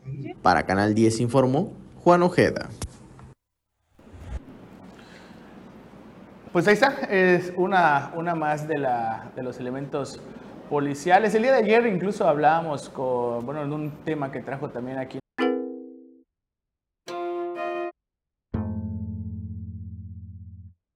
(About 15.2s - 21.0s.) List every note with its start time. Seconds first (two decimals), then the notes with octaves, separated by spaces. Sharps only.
15.38 C4 E4 G#4 A#4 B4 F#5
17.08 F3 F4
17.56 F4 D#5
18.54 F2 G#2 A3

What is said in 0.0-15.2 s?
Para Canal 10 informó Juan Ojeda. Pues ahí está, es una, una más de, la, de los elementos policiales. El día de ayer incluso hablábamos con, bueno, en un tema que trajo también aquí